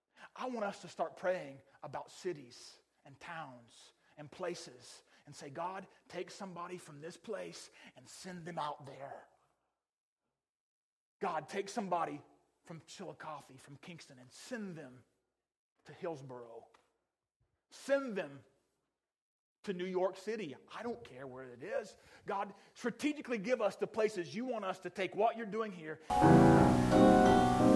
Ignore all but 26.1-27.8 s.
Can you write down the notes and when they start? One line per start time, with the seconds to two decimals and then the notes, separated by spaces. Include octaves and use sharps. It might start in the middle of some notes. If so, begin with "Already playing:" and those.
Already playing: B3 C#4
26.22 E2 C#3 E3 G3
26.57 B1
26.91 A#2 G3 C4 D#4 F#4
27.25 B1 G4
27.59 A#2 G3 C4 D#4